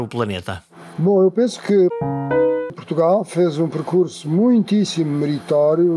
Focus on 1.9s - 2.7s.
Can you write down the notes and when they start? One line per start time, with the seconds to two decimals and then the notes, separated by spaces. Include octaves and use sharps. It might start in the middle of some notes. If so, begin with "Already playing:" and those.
Already playing: A#4
2.01 C#3
2.30 D#4 B4